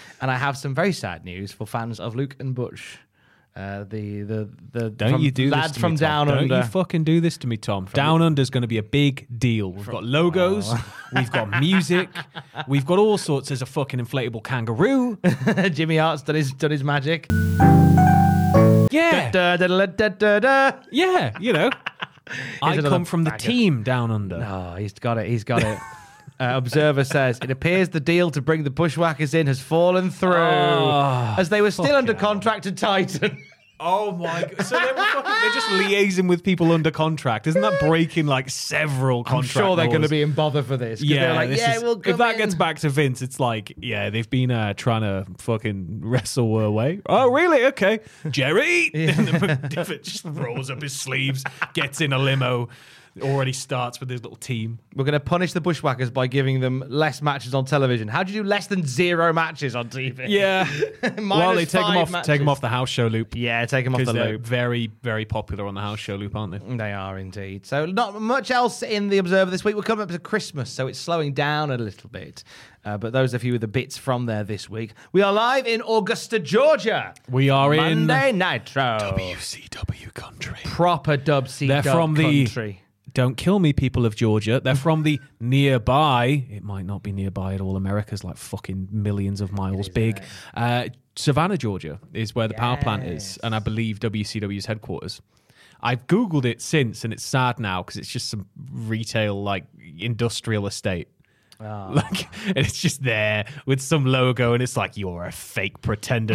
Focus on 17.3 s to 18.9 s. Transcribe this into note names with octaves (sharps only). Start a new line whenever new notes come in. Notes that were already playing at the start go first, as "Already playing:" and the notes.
Already playing: F#2 E3 A3 F#6
F#2 C#3 E3 G3 G5
F#5
G5
A2 E3 A3 C#5